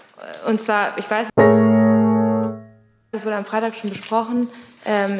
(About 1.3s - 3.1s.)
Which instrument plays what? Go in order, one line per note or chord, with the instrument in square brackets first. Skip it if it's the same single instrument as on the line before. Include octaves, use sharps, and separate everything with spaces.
[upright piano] A2 A3 G#4 A#4 C#5 A#6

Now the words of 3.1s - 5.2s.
es wurde am Freitag schon besprochen. Ähm,